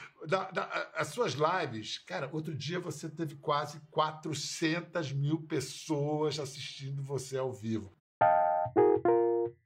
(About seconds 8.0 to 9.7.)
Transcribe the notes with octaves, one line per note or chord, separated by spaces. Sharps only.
D#5 F5 G5 A5
E4 F#4 G#4 A#4
F4 A#4